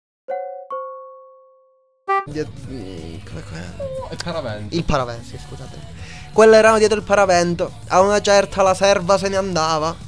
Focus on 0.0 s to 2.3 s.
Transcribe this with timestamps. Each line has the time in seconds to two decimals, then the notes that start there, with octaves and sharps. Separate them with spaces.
0.28 C5 C#5 F#5
0.70 C5 C#6
2.09 G4